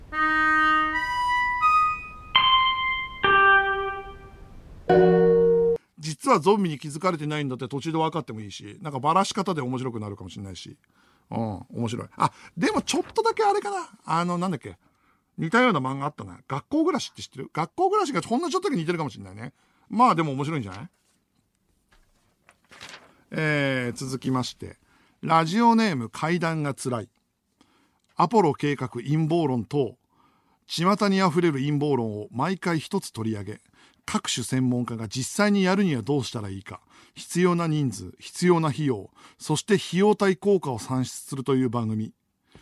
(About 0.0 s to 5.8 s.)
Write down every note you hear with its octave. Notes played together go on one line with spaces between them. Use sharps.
D#4
B5
D#6
C6
G4
F3 F#4 A#4 D5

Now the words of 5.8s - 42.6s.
実はゾンビに気づかれてないんだって途中で分かってもいいし、なんかバラし方で面白くなるかもしれないし。うん、面白い。あ、でもちょっとだけあれかな。あの、なんだっけ。似たような漫画あったな。学校暮らしって知ってる？学校暮らしがほんのちょっとだけ似てるかもしれないね。まあでも面白いんじゃない？えー、続きまして。ラジオネーム階段が辛い。アポロ計画陰謀論等。巷に溢れる陰謀論を毎回一つ取り上げ、各種専門家が実際にやるにはどうしたらいいか、必要な人数、必要な費用、そして費用対効果を算出するという番組。